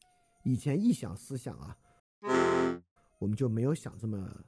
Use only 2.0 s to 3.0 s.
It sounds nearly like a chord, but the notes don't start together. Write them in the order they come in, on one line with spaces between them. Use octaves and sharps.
G#3 C3 F2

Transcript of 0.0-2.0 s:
以前一想思想啊，